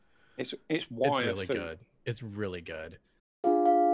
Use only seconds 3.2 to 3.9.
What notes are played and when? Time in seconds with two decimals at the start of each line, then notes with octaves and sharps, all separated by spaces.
3.44 D4 F4 G#4 F5
3.66 F5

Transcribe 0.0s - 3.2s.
It's it's it's really food. good. It's really good.